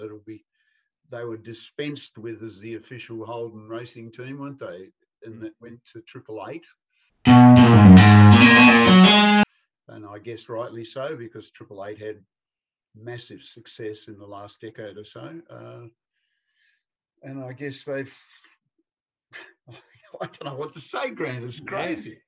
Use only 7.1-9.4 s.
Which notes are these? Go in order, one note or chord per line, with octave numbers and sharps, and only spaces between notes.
B2
B2
A#2
G#2
F#2
G#2
A#2
B2
A#2
B2
A#2
F#3
G#3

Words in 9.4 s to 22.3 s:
And i guess rightly so because triple eight had massive success in the last decade or so. Uh, and i guess they've I don't know what to say, Grant. It's crazy.